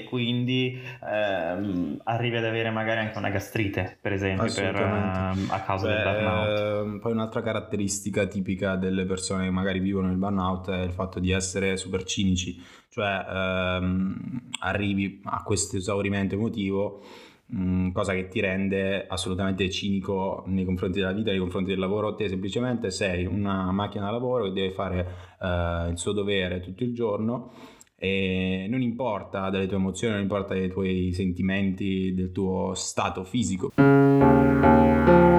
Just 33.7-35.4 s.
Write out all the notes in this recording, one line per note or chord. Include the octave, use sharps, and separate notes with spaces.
C#3
D#2
D#2
F3